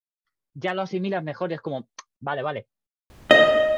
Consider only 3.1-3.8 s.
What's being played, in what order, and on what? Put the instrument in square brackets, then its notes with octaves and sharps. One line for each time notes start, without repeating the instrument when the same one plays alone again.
[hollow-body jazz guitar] D#5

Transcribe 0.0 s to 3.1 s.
ya lo asimilas mejor. Es como, vale, vale,